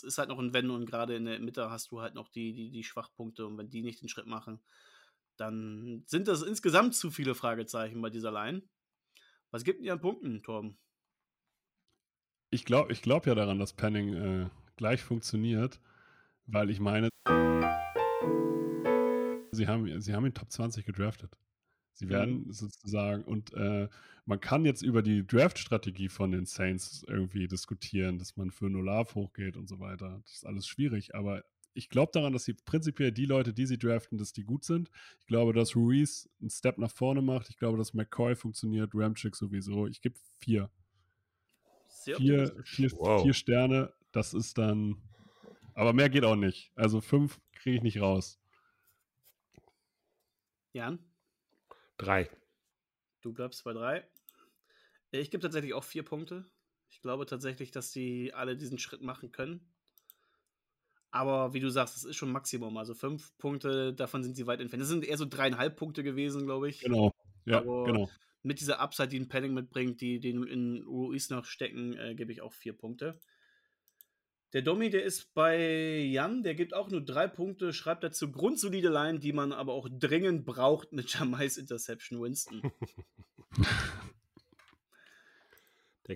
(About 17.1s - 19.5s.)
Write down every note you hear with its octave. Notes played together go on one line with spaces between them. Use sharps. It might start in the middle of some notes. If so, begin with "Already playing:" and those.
E2 B3 D6 D#6 G6
F5 G5 D6 D7
A#4 C5 A5
D3 E3 B3
B3 A4 C#5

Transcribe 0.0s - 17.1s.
ist halt noch ein Wenn und gerade in der Mitte hast du halt noch die, die, die Schwachpunkte und wenn die nicht den Schritt machen, dann sind das insgesamt zu viele Fragezeichen bei dieser Line. Was gibt denn ihr an Punkten, Torben? Ich glaube ich glaub ja daran, dass Penning äh, gleich funktioniert, weil ich meine,